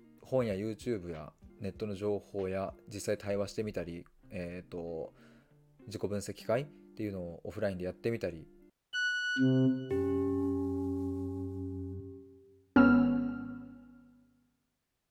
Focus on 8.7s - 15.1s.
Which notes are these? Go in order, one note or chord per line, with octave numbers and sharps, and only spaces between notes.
F#6
C3
F#2 C#4 G4
G#1 B3 C#4 E6 F6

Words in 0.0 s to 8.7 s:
本や YouTube やネットの情報や実際対話してみたり、えーと、自己分析会っていうのをオフラインでやってみたり、